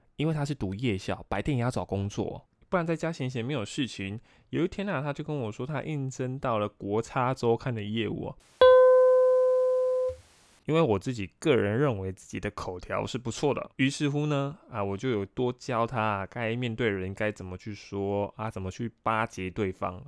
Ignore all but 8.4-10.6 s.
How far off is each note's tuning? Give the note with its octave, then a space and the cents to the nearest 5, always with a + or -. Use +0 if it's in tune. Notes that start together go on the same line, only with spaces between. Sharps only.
C5 -45